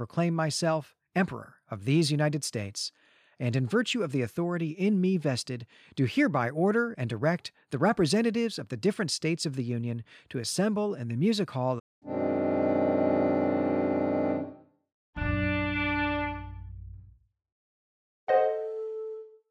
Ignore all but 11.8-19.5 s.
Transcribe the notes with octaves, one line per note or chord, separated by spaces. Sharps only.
F#2 B2 D#3 G#3 C4 D4
A#1 F#2 D4
A4 C5 D#5 F#5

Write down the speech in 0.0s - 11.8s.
proclaim myself Emperor of these United States, and in virtue of the authority in me vested, do hereby order and direct the representatives of the different states of the Union to assemble in the music hall